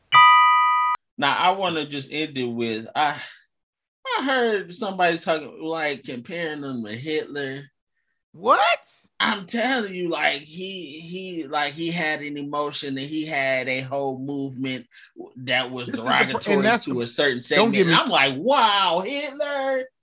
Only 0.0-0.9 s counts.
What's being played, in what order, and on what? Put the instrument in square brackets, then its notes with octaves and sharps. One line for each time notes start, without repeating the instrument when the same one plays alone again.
[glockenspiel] B5 D#6 B6 D7 F#7